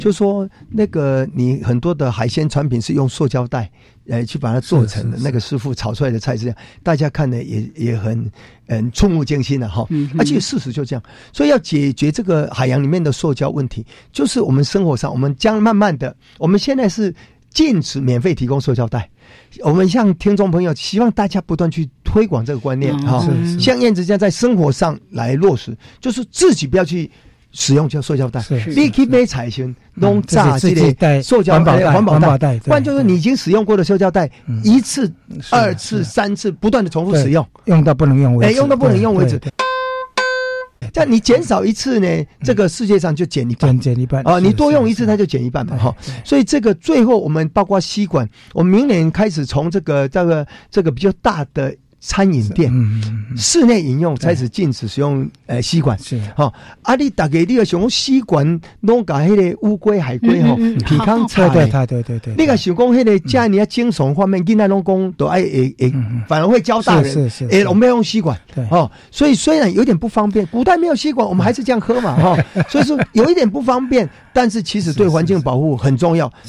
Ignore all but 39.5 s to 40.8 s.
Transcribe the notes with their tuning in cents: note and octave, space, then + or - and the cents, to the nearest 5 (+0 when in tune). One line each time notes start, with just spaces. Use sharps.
C5 -20
C5 -35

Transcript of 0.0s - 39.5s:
就说那个你很多的海鲜产品是用塑胶袋，呃，去把它做成的那个师傅炒出来的菜是这样，大家看的也也很嗯触目惊心的哈，而且事实就这样，所以要解决这个海洋里面的塑胶问题，就是我们生活上，我们将慢慢的，我们现在是禁止免费提供塑胶袋，我们向听众朋友希望大家不断去推广这个观念哈，像燕子这样在生活上来落实，就是自己不要去。使用叫塑胶袋，你可以买彩型弄炸这类塑胶袋、环保袋，不然就是你已经使用过的塑胶袋，一次、二次、三次不断的重复使用，用到不能用为止，哎，用到不能用为止。